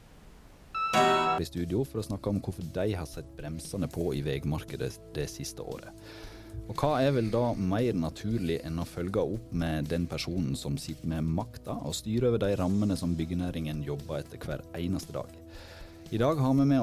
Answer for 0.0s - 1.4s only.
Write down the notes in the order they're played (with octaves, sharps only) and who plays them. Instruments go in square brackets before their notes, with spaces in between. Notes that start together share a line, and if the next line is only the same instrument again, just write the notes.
[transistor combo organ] E6
[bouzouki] E3 G3 [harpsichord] B3 D#4 C#5 [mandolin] F#4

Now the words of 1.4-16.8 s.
i studio for å snakke om hvorfor de har sett bremsene på i veimarkedet det siste året. Og hva er vel da mer naturlig enn å følge opp med den personen som sitter med makta og styrer over de rammene som byggenæringen jobber etter hver eneste dag. I dag har vi med